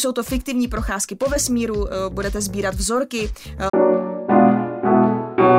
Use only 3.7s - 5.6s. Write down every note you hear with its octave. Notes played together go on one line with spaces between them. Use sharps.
F#3 A#3 D4
B2 G#3 B3 D4 F4
B2 G#3 B3 E4 A4
B2 F#3 B3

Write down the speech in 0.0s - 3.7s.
jsou to fiktivní procházky po vesmíru, eh, budete sbírat vzorky, eh,